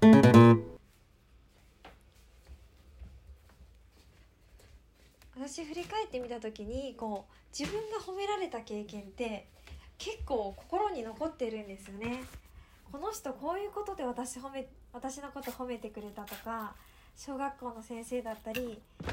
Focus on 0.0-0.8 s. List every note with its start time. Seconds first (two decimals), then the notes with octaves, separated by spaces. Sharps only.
0.02 A3
0.13 C#3
0.23 B2
0.34 A#2